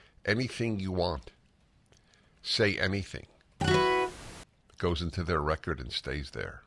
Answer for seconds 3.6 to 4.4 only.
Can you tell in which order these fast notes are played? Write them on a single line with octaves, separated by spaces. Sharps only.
G5 F#5 F#4 E4 B4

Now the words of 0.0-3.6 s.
anything you want. Say anything.